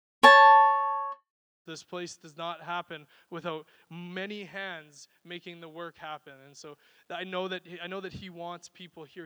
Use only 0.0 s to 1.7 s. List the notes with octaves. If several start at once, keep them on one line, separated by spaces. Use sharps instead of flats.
C#5 A5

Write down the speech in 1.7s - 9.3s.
This place does not happen without many hands making the work happen. And so I know that he, I know that he wants people here.